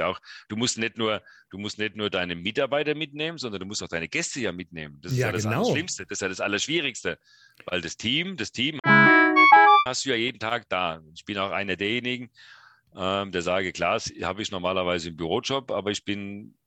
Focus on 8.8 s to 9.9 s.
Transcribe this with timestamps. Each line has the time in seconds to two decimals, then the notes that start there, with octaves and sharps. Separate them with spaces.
8.85 C#3 G#3 E4
9.06 D#4 F#4
9.36 C#6
9.52 E4 G#4 G#5
9.67 D6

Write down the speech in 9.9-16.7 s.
hast du ja jeden Tag da. Ich bin auch einer derjenigen, ähm, der sage, klar, habe ich normalerweise im Bürojob, aber ich bin